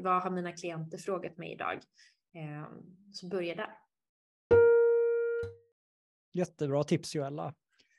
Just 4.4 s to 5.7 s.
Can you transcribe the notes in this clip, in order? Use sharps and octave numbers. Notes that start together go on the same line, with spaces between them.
A#4